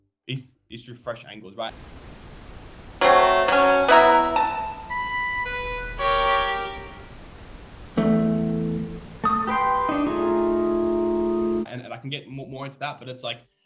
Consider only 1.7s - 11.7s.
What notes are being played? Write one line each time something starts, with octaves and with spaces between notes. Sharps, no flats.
F#3 A3 C4
F#3 C#4
B3 E4 E5 A#5
A5
B5
D#1 B4
G4 A#4 C#5
E2 A3
A3 D#6
G4 B4 G5 C6
D4 D#4
A3 D#4 F4 G#4